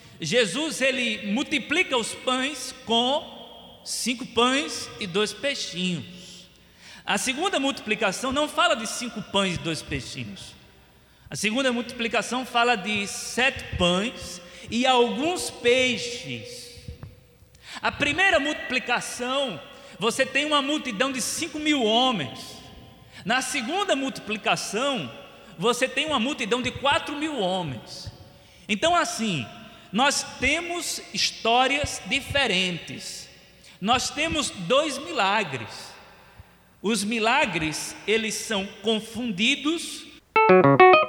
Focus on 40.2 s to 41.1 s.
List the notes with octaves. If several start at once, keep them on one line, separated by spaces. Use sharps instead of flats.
A4
F#3
C#3
F#4
D#5